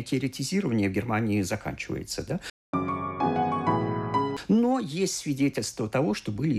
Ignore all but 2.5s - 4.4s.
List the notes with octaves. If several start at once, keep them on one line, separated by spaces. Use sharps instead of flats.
G#1 F#2 C#3 D6
C#6
G#1 F#2 E3 G#3 B3 G#5
F#5
C#6
B1 A2 E3 G#3 B5
C#3 G#3 B5